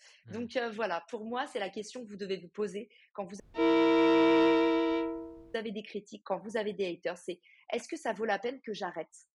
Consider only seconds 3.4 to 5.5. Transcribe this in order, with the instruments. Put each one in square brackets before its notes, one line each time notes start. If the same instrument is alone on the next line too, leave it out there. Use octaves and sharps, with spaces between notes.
[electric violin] E4 A#4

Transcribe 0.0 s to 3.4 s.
Mmh. Donc euh, voilà, pour moi, c'est la question que vous devez vous poser quand vous